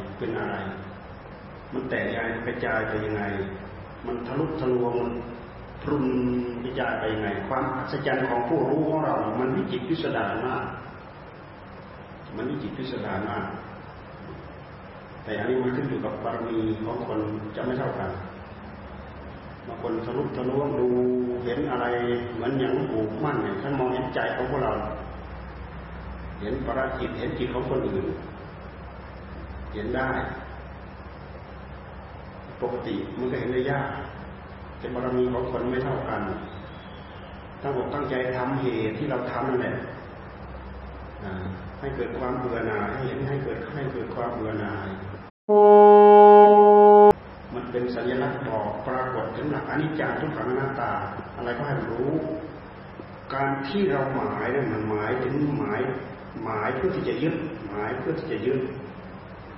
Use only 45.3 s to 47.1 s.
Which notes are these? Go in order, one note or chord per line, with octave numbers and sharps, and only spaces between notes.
G#3
G#3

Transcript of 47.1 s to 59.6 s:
มันเป็นสัญลักษณ์บอกปรากฏถึงหลักอนิจจังทุกขังหน้าตาอะไรก็ให้รู้การที่เราหมายเนี่ยมันหมายถึงหมายหมายเพื่อที่จะยึดหมายเพื่อที่จะยึด